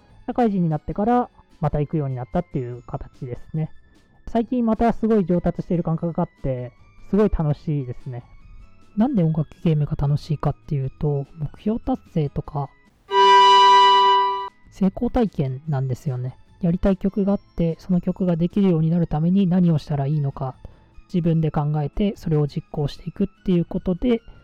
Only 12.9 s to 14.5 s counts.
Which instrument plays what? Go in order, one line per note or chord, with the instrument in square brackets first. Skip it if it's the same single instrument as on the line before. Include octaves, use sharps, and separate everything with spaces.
[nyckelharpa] G4 B5